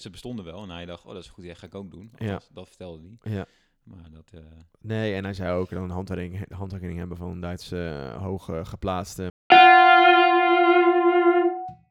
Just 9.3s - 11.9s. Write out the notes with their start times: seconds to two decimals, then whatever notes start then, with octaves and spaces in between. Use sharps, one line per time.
9.52 F4 F#5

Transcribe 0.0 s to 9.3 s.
ze bestonden wel. En hij dacht, oh dat is goed idee, ga ik ook doen. Ja. Dat, dat vertelde hij. Ja. Maar dat, uh... Nee, en hij zou ook een handtekening, handtekening hebben van een Duitse uh, hoge geplaatste,